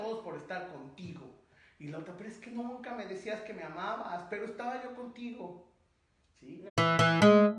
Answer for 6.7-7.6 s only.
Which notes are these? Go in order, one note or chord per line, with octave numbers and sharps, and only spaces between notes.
E3
E3
G#3